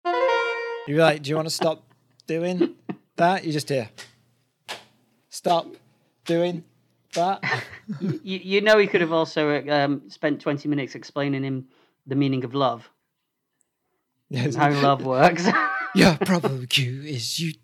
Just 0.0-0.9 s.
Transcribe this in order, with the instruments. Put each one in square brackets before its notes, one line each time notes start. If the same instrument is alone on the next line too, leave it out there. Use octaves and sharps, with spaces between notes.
[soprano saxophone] F4
B4
C5
A#4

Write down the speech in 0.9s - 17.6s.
be like, "Do you want to stop doing that?" You just hear, "Stop doing that." you, you know, he could have also um, spent twenty minutes explaining him the meaning of love, Yes. how love works. Your problem, Q, is you